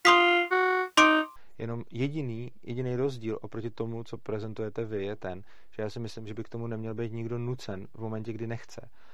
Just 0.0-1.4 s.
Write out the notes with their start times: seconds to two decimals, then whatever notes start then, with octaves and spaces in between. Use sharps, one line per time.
0.05 F4 C6 D#6 B6
0.51 F#4
0.97 D#4 C6 D6 D7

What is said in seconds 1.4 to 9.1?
Jenom jediný, jediný rozdíl oproti tomu, co prezentujete vy, je ten, že já si myslím, že by k tomu neměl být nikdo nucen v momentě, kdy nechce.